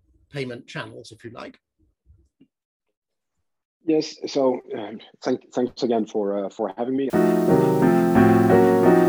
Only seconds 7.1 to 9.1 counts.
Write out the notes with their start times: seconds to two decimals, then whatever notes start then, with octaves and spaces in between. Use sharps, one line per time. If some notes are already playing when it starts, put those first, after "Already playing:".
7.13 F3 A3 D#4 F#4
7.48 C3 D#3 F#3
7.82 F3 A3 C4
8.15 A2 F3 C4 F#4
8.50 F#3 A#3 C#4 F#4
8.83 F3 C4 D#4 F#4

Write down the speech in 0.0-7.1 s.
payment channels, if you like? Yes. So um, thank, thanks again for uh, for having me.